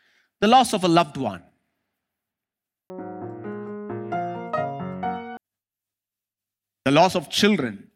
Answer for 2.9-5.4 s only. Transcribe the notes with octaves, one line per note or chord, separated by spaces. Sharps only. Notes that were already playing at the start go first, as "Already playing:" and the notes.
Already playing: F#3
G#2
A#2
G#3
G#3
A#2
F3 F5
A#3
D#5
C#3 F5
F#2
A#3 F#5